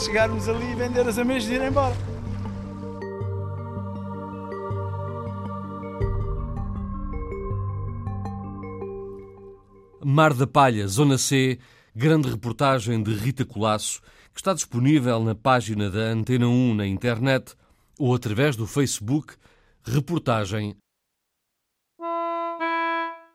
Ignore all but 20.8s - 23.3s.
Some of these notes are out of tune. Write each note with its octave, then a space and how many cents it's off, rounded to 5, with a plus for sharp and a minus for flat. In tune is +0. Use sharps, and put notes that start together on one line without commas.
E4 +40
E4 +10